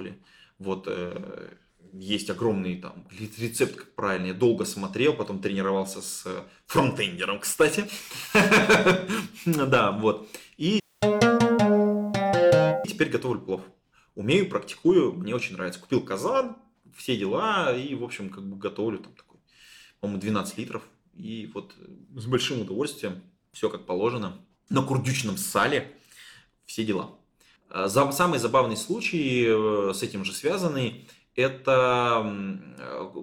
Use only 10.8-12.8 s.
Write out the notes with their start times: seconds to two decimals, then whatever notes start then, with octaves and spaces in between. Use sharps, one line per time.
11.02 G#3
11.21 A#3
11.40 A#3
11.59 G#3
12.14 G3
12.33 F3
12.52 D#3